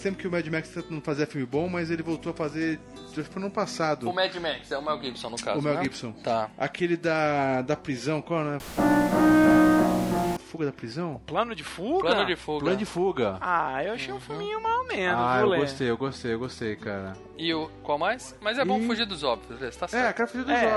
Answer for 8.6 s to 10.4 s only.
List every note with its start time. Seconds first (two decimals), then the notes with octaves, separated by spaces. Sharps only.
8.77 B1 A#2 F#3 B3 D4
9.11 B1 A#2 F#3 B3 D#4
9.45 B1 A#2 F#3 B3
9.78 B1 A#2 F#3 B3
10.11 F3 A#3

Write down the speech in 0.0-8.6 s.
tempo que o Mad Max não fazia filme bom, mas ele voltou a fazer, acho que foi no ano passado. O Mad Max, é o Mel Gibson, no caso. O Mel né? Gibson. Tá. Aquele da, da prisão, qual é?